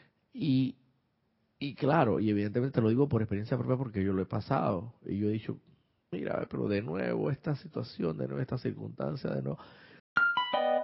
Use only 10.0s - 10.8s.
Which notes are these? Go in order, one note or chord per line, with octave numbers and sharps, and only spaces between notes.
F6
B5
B3 D5 D#5 G5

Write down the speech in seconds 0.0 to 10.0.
Y, y claro, y evidentemente te lo digo por experiencia propia porque yo lo he pasado. Y yo he dicho, mira, pero de nuevo esta situación, de nuevo esta circunstancia, de nuevo.